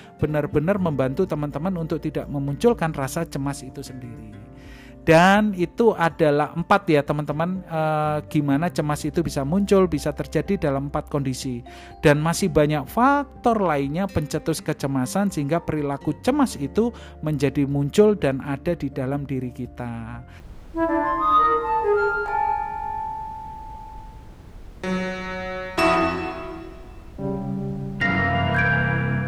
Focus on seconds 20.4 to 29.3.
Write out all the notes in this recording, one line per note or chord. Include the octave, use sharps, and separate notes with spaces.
E4
D4
C6
D#6
A#4
A5
G#4
F6
G#5 A5
F#3
F2 E4 F#4 D#6 E7
C#3 G3
C2 F#2 E3 A#3 F5 A#6
G6 G#6 D7